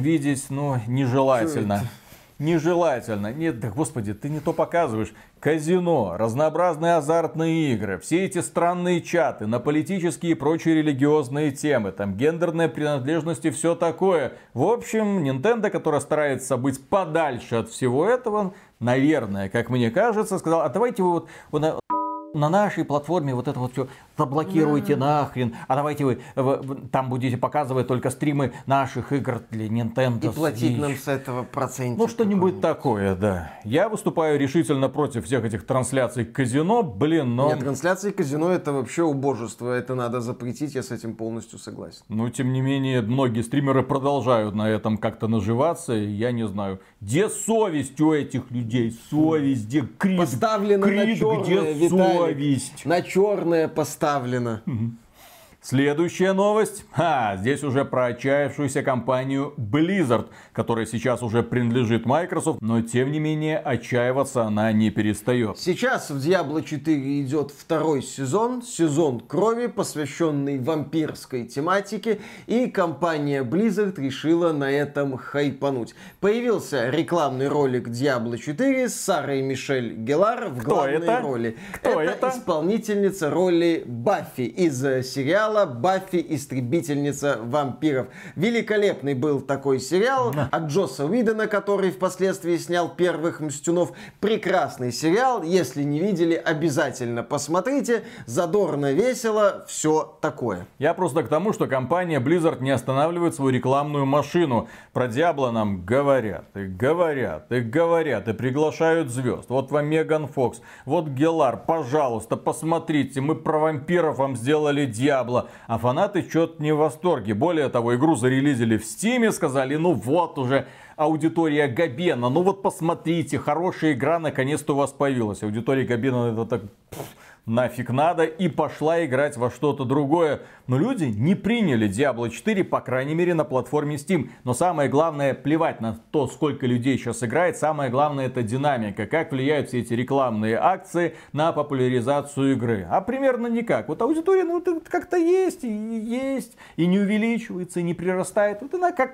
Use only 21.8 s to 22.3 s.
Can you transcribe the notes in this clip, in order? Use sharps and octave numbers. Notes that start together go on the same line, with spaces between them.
D#4 G#4 D5 B5 D#6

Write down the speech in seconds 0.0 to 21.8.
видеть, ну, нежелательно нежелательно. Нет, да господи, ты не то показываешь казино, разнообразные азартные игры, все эти странные чаты на политические и прочие религиозные темы, там гендерная принадлежность и все такое. В общем, Nintendo, которая старается быть подальше от всего этого, наверное, как мне кажется, сказал, а давайте вы вот на,